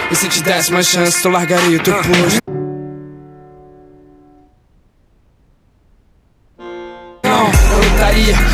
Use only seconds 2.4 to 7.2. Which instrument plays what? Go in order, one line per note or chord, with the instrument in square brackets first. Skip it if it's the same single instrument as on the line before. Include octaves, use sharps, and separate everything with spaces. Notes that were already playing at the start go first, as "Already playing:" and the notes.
[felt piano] D3 F#3
[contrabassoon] A#2 [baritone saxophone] F3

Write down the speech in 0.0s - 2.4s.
E se te desse mais chance, tu largaria o teu posto.